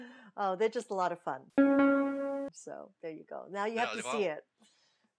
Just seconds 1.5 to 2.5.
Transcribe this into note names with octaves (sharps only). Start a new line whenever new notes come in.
C#4
C#4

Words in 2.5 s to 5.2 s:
So there you go. Now you have yeah, to well, see it.